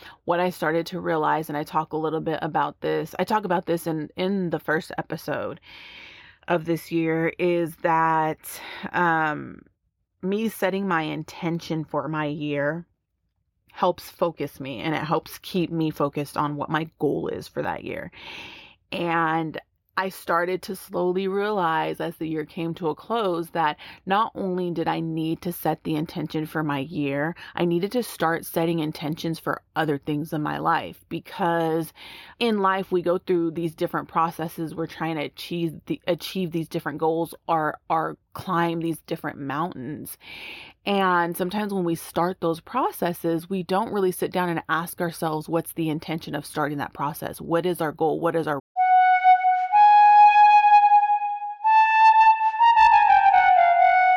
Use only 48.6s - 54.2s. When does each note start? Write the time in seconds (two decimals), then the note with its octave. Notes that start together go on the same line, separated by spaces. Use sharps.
48.77 F#5
49.73 G#5
51.64 A5
52.59 A#5
52.75 A5
52.92 G#5
53.08 G5
53.23 G5
53.32 F#5
53.56 F5
53.79 F#5